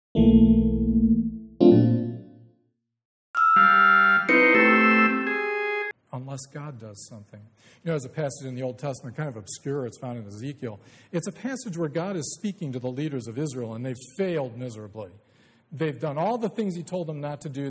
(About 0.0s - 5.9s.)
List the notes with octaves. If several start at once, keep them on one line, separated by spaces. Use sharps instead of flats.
B1 E3 A3 A#3
F#3 A3 C4 D4 F4
A#2
E6 F6
G3 F5
C4 D#4 E4 B4 C#7
A3 C4 G4 E6
G#4